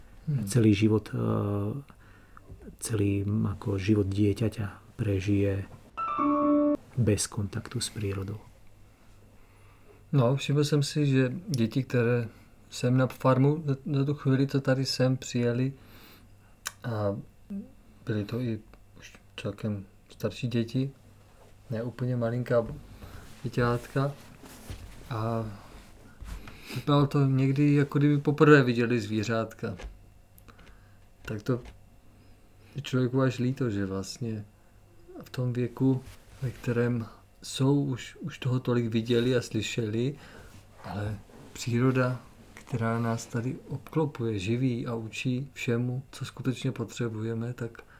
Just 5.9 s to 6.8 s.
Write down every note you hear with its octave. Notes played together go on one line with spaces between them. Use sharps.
E6
D6
D4 C#6
D4